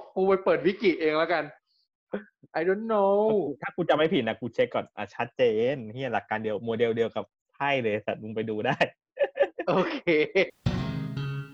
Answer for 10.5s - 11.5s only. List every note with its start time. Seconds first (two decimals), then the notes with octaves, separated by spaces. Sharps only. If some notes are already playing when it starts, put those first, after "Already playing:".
10.66 E1 A#2 E3 F#3
10.77 C3 D#3 G#3
11.17 C#3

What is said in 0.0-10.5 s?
กูไปเปิดวิกิเองแล้วกัน I don't know ถ้ากูจำไม่ผิดนะกูเช็คก่อนอะชัดเจนเฮียหลักการเดียวโมเดลเดียวกับไพ่เลยสัตว์มึงไปดูได้โอเค